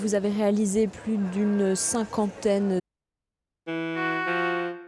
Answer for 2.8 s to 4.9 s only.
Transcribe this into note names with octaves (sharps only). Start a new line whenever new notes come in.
E3
F#4
F3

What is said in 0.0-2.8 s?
vous avez réalisé plus d'une cinquantaine